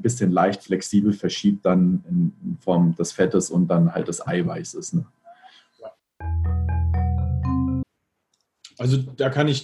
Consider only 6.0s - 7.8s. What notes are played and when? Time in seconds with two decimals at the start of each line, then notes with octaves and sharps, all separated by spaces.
6.20 E2
6.45 B2 F#3
6.69 E2
6.94 B2 F#3
7.18 C3
7.43 F#3 C4
7.68 C3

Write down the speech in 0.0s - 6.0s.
bisschen leicht flexibel verschiebt dann in, in, Form des Fettes und dann halt des Eiweißes. Ne?